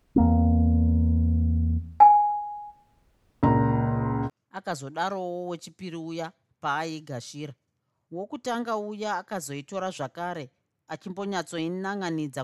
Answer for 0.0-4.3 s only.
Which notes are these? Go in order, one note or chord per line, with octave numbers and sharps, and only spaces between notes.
E2 A#3 C4
G#5
C#2 A#2 A#5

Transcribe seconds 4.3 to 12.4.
Akazodarowo wechipiri uya paaigashira wokutanga uya akazoitora zvakare achimbonyatsoinanganidza